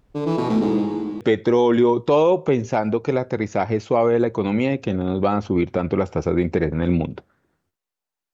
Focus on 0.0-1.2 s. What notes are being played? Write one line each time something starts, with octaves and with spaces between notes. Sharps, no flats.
D3
E3
B2
A2
G#2